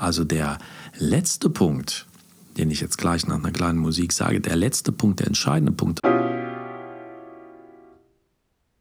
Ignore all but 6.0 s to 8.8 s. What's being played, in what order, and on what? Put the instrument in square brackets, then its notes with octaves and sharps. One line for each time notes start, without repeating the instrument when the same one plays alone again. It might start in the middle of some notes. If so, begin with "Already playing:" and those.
[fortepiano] B2 C#4 E4 F4 G4 D#6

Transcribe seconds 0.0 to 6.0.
Also der letzte Punkt, den ich jetzt gleich nach einer kleinen Musik sage, der letzte Punkt, der entscheidende Punkt,